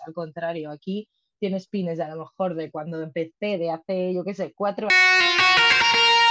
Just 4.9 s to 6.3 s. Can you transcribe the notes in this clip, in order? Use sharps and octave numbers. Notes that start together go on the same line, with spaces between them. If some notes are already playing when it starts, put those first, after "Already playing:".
Already playing: F#4
F4
F#4
A#4
C5
A#4
A#4